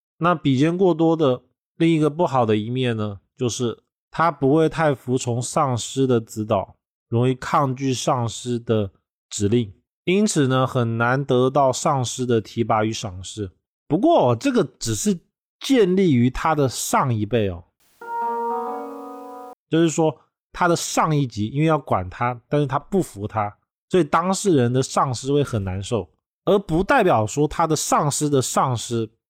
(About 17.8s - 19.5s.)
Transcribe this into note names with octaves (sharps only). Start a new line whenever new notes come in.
A#4
A#3
B3
C#4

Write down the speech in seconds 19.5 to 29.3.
就是说他的上一级因为要管他，但是他不服他，所以当事人的上司会很难受，而不代表说他的上司的上司